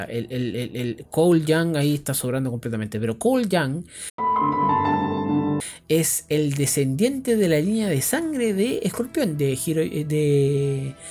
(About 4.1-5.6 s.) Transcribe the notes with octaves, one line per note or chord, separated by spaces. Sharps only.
A3 B5
C6
D3
B5
G2
A5
G2 A5
A3
D3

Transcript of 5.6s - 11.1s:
es el descendiente de la línea de sangre de Escorpión, de, eh, de,